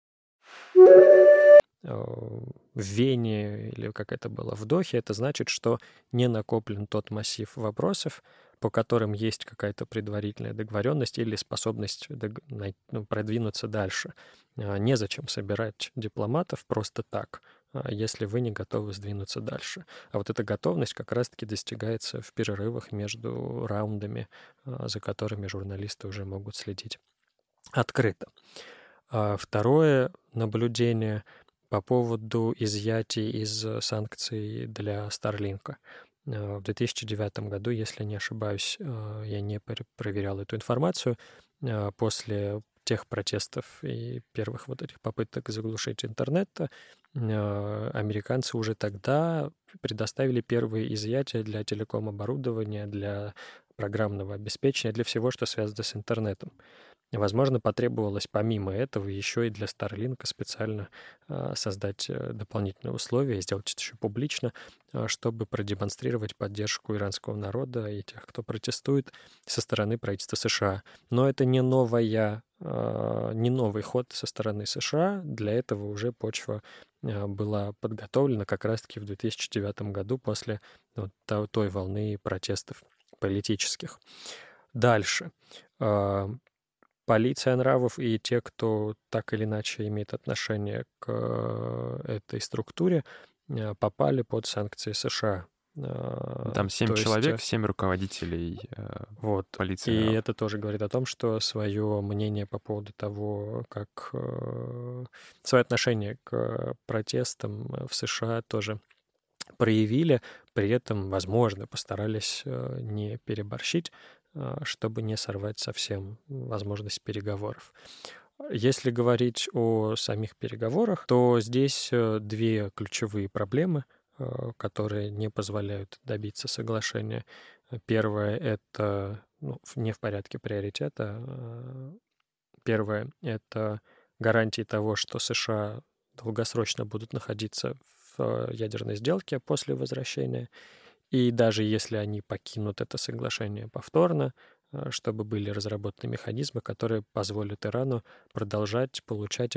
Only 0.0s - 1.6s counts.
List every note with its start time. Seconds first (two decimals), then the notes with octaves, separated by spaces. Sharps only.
0.76 F#4
0.87 C#5
0.98 D5
1.09 D5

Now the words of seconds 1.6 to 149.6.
э, в Вене или как это было в Дохе, это значит, что не накоплен тот массив вопросов, по которым есть какая-то предварительная договоренность или способность ну, продвинуться дальше. Э, незачем собирать дипломатов просто так, если вы не готовы сдвинуться дальше. А вот эта готовность как раз-таки достигается в перерывах между раундами, за которыми журналисты уже могут следить открыто. А второе наблюдение по поводу изъятий из санкций для Starlink. А, в 2009 году, если не ошибаюсь, а, я не проверял эту информацию, после тех протестов и первых вот этих попыток заглушить интернет, американцы уже тогда предоставили первые изъятия для телеком-оборудования, для программного обеспечения, для всего, что связано с интернетом. Возможно, потребовалось помимо этого еще и для Starlink специально а, создать э, дополнительные условия сделать это еще публично, а, чтобы продемонстрировать поддержку иранского народа и тех, кто протестует со стороны правительства США. Но это не новая а, не новый ход со стороны США. Для этого уже почва была подготовлена как раз-таки в 2009 году после вот той волны протестов политических. Дальше полиция нравов и те, кто так или иначе имеет отношение к э, этой структуре, э, попали под санкции США. Э, Там семь человек, 7 руководителей вот. полиции. И это тоже говорит о том, что свое мнение по поводу того, как свое отношение к протестам в США тоже проявили, при этом, возможно, постарались не переборщить, чтобы не сорвать совсем возможность переговоров. Если говорить о самих переговорах, то здесь э, две ключевые проблемы, э, которые не позволяют добиться соглашения. Первое— это ну, не в порядке приоритета. Первое— это гарантии того, что США долгосрочно будут находиться в ядерной сделке после возвращения. И даже если они покинут это соглашение повторно, чтобы были разработаны механизмы, которые позволят Ирану продолжать получать